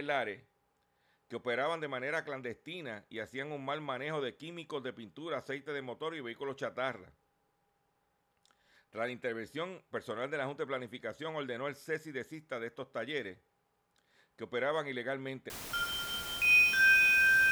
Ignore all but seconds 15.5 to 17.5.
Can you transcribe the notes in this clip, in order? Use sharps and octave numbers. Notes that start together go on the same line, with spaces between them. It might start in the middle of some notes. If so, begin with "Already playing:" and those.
F6
D#7
G6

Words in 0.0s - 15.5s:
en Lares que operaban de manera clandestina y hacían un mal manejo de químicos de pintura, aceite de motor y vehículos chatarra. Tras la intervención, personal de la Junta de Planificación ordenó el cese y desista de estos talleres que operaban ilegalmente.